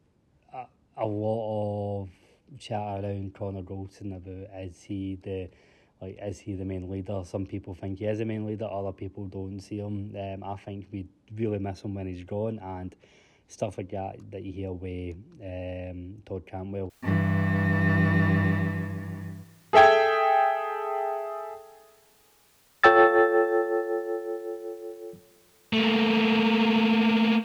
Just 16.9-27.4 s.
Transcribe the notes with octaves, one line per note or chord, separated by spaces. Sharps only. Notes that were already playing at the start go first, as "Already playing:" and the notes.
G2 E3
G#4 A4 E5 G5 G#6
F4 A4 C#5 G5 E6 A6
A3 A#3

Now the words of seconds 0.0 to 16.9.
a, a lot of chat around Connor Goldson about is he the like is he the main leader? Some people think he is the main leader, other people don't see him. Um, I think we really miss him when he's gone and stuff like that that you hear with um, Todd Cantwell.